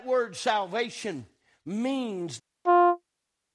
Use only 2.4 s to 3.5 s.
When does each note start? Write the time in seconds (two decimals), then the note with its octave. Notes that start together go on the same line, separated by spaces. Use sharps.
2.67 F4